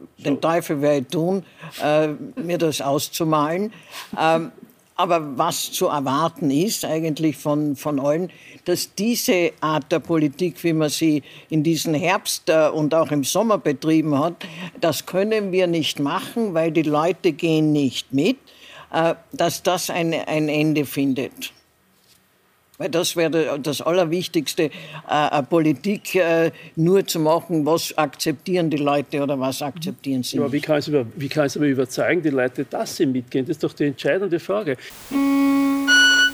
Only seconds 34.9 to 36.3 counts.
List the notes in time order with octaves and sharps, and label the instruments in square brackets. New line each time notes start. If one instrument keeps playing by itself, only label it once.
[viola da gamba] C#4
[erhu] F#6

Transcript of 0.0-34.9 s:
den Teufel werde ich tun, äh, mir das auszumalen. Ähm, aber was zu erwarten ist eigentlich von, von allen, dass diese Art der Politik, wie man sie in diesem Herbst äh, und auch im Sommer betrieben hat, das können wir nicht machen, weil die Leute gehen nicht mit, äh, dass das ein, ein Ende findet. Weil das wäre das Allerwichtigste, äh, Politik äh, nur zu machen, was akzeptieren die Leute oder was akzeptieren sie ja, nicht. Wie kann, es über, wie kann es aber überzeugen, die Leute, dass sie mitgehen? Das ist doch die entscheidende Frage.